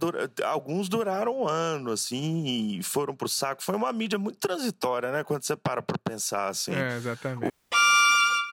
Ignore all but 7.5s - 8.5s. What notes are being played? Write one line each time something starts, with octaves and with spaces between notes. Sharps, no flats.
D6 F6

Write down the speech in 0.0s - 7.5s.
dura- alguns duraram um ano, assim, e foram pro saco. Foi uma mídia muito transitória, né? Quando você para pra pensar, assim. É, O exatamente.